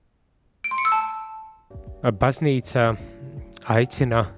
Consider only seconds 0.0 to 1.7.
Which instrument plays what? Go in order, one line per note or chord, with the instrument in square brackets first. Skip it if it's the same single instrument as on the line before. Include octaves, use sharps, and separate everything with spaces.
[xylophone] D7
C6
C#7
E6
A5